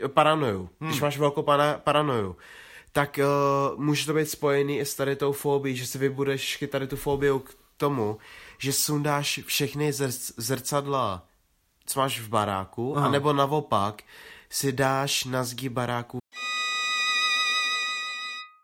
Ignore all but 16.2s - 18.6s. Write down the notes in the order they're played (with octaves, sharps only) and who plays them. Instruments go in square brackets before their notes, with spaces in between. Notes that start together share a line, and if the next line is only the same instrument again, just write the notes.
[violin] D#6 B6